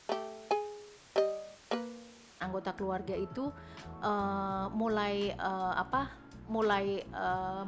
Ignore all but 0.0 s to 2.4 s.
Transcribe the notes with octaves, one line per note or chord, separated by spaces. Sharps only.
A3 G4
G#4 G#5
G3 D#5
A#3 B4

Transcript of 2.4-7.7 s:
anggota keluarga itu eh, mulai eh, apa? mulai eh,